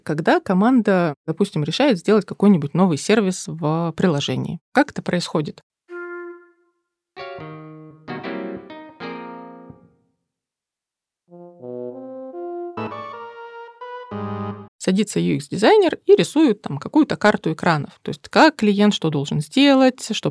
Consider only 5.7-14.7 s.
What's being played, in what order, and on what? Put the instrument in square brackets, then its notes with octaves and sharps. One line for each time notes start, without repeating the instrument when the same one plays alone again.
[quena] F4
[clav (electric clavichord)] F#4 G4 C#5 F5
D#3
B2 D#3 G3 A#3 F#4
F#3 G3 A#3 C4 E4 G4
D#4
F3 A#3 C4 G#4 A#4 D5
[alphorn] F3
B2
C4
F4
[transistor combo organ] A2 A3 D#4 G#4 B4 E6
D5 C#6
A#4
B4
G#2 G3 G#3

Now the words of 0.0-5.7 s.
когда команда, допустим, решает сделать какой-нибудь новый сервис в приложении, как это происходит?